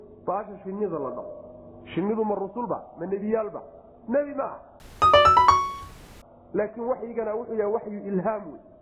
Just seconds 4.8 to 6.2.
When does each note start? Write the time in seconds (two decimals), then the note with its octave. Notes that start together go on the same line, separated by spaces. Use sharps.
5.02 D#6
5.14 D5
5.25 E6
5.37 B5
5.48 C#6